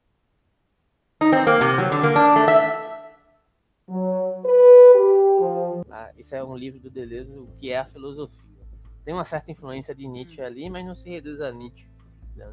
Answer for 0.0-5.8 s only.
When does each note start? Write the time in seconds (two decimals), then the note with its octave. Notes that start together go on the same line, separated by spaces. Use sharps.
1.21 D#4
1.32 C4
1.47 A#3
1.61 C3
1.78 F#3
1.92 D3
2.03 A#3
2.16 D4
2.36 A3
2.48 E5
3.90 F#3
4.44 B4
4.95 G4
5.40 F3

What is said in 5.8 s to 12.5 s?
Ah, isso é um livro do Deleuze, o que é a filosofia tem uma certa influência de Nietzsche hum. ali, mas não se reduz a Nietzsche. Não, né?